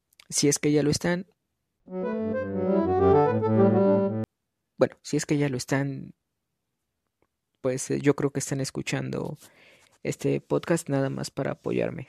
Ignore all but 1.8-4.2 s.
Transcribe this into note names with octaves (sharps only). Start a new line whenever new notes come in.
F#3
A3 B4
G2
G2 C5
F#3
G3
E4
F#2
F#4
F#2 G4
D3 A4
A2 B4
A2 A4
G3 G4
G3 F#4
A2 D4
A2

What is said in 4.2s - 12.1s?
bueno, si es que ya lo están, pues eh, yo creo que están escuchando este podcast nada más para apoyarme.